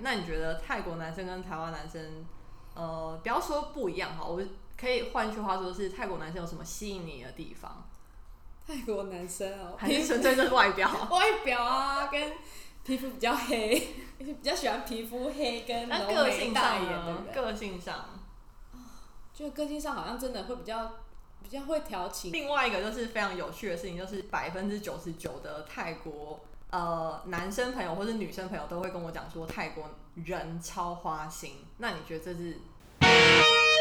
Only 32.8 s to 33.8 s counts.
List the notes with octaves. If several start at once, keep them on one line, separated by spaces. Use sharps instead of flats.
E3 F#4 A#4
D#5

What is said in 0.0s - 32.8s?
那你觉得泰国男生跟台湾男生，呃，不要说不一样哈，我可以换句话说是泰国男生有什么吸引你的地方？泰国男生哦，还是纯粹就是外表？外表啊，跟皮肤比较黑， 比较喜欢皮肤黑跟个性上的个性上，就个性上好像真的会比较。比较会调情。另外一个就是非常有趣的事情，就是百分之九十九的泰国呃男生朋友或者女生朋友都会跟我讲说，泰国人超花心。那你觉得这是